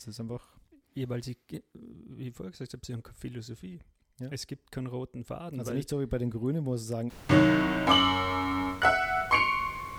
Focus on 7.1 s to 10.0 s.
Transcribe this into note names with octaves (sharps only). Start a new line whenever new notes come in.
C2 D#3 F#3
F#2 D6 F#7
E5 F#5 F#6
C6 C#6 C#7 D7 F7